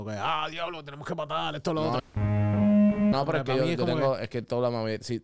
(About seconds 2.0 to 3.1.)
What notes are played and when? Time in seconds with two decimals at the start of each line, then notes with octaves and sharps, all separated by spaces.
2.16 G#2
2.53 G#3
2.91 G#3